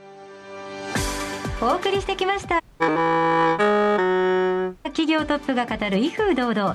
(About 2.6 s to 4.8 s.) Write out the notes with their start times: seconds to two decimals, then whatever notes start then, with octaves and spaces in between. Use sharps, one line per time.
2.81 E3
2.88 D#3
2.96 E3
3.59 G#3
3.98 F#3